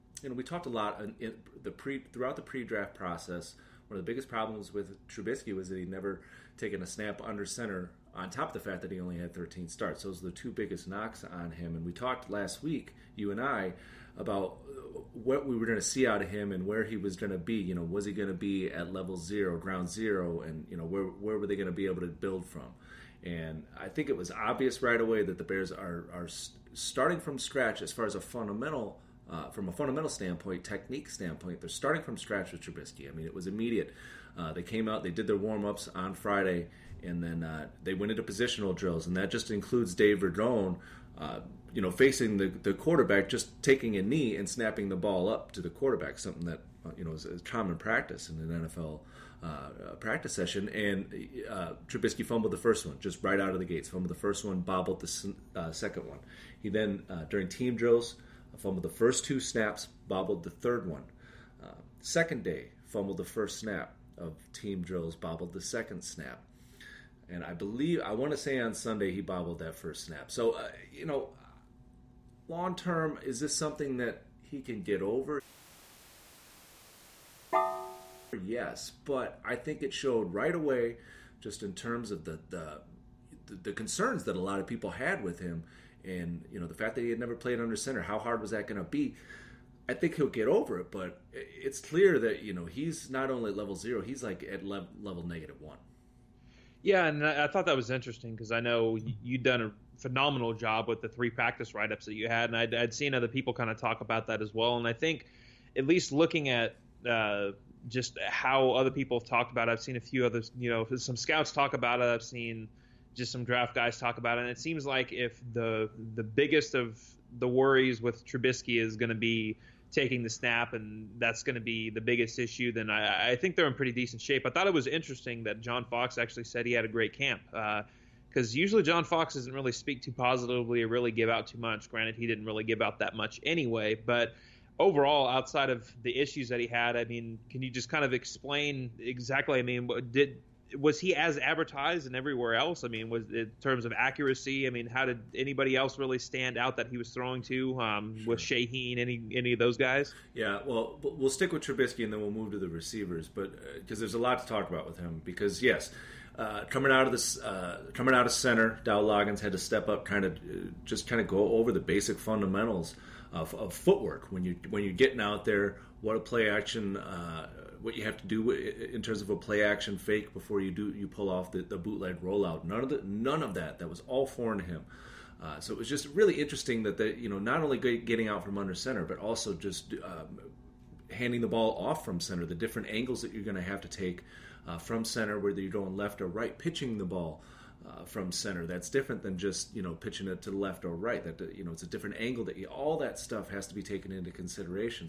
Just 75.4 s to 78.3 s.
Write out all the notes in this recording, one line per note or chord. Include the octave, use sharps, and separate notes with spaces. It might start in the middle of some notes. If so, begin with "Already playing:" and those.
F#4 E5 F#5 A5 D6 D#6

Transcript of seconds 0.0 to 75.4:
you know, we talked a lot in, in the pre throughout the pre-draft process. One of the biggest problems with Trubisky was that he'd never taken a snap under center. On top of the fact that he only had 13 starts, those are the two biggest knocks on him. And we talked last week, you and I, about what we were going to see out of him and where he was going to be. You know, was he going to be at level zero, ground zero, and you know where where were they going to be able to build from? And I think it was obvious right away that the Bears are are starting from scratch as far as a fundamental. Uh, from a fundamental standpoint, technique standpoint, they're starting from scratch with Trubisky. I mean, it was immediate. Uh, they came out, they did their warm ups on Friday, and then uh, they went into positional drills, and that just includes Dave Ragone, uh, you know, facing the, the quarterback, just taking a knee and snapping the ball up to the quarterback, something that you know is, common practice in an NFL uh, practice session, and uh, Trubisky fumbled the first one just right out of the gates. Fumbled the first one, bobbled the uh, second one. He then uh, during team drills fumbled the first two snaps, bobbled the third one. Uh, second day, fumbled the first snap of team drills, bobbled the second snap. And I believe I want to say on Sunday he bobbled that first snap. So uh, you know, long term, is this something that he can get over?